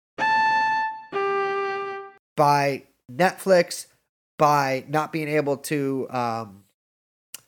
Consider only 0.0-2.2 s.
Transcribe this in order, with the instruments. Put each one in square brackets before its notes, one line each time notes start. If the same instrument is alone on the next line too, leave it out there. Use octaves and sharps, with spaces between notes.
[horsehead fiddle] A5
G4